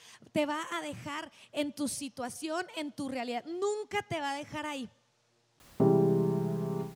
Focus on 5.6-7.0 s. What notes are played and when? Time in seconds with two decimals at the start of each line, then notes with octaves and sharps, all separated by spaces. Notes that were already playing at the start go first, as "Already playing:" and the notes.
5.80 C3 E3 G3 G#3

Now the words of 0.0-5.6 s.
te va a dejar en tu situación, en tu realidad. Nunca te va a dejar ahí.